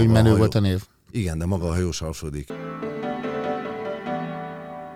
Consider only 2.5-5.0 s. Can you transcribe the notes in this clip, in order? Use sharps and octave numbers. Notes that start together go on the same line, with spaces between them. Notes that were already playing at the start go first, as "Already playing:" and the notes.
Already playing: G2 E3 A3 C4
D3 A3
G3 B3
D3 A3 C4
A3
G3 B3
A2 A3
G3
E3 G3 B3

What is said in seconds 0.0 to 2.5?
menő hajó- volt a név. igen, de maga a hajós alsódék